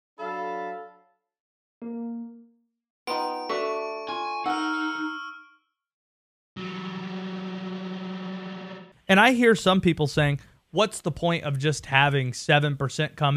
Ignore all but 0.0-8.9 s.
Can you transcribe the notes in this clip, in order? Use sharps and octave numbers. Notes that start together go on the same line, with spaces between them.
F#3 D4 A4 F5 A5 B5
A#3
B3 D#4 F4 G5 D7
A3 D4 F#4 E5 C#6
F4 G#5
D#4 F#5 E6 F6
F#3 G3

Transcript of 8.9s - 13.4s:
And I hear some people saying, "What's the point of just having seven percent come